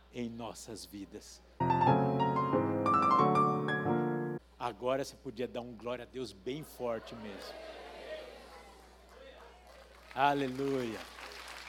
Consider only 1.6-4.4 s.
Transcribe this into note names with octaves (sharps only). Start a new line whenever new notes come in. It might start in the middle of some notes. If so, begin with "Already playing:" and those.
Already playing: F2 C3 F3 A#5
A5
A5
C#3 F#3 A3 C4 G#5
A#5
C6
G#2 E3 G#3 C4
D6
E6
D6
C6
D3 F#3 A3 C#6
D6
G#6
D3 F3 A#3